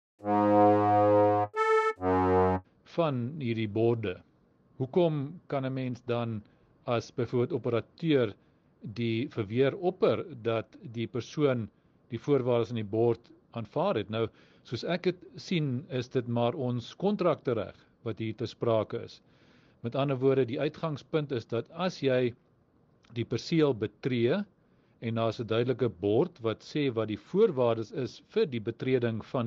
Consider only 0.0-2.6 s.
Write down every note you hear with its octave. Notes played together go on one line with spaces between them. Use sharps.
G#2
A4
F#2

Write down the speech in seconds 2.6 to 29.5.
van hierdie borde. Hoekom kan 'n mens dan as byvoorbeeld operateur die verweer opper dat die persoon die voorwaardes in die bord aanvaar het? Nou, soos ek dit sien, is dit maar ons kontrakte reg wat hier te sprake is. Met ander woorde, die uitgangspunt is dat as jy die perseel betree en daar's 'n duidelike bord wat sê wat die voorwaardes is vir die betreding van